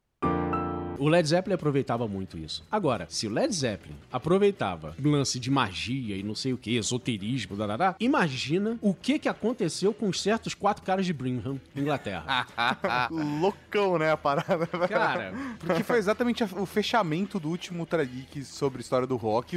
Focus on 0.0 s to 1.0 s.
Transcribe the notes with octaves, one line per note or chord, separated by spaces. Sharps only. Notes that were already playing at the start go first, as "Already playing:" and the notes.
F2 D3 F3 A#3 D6
E6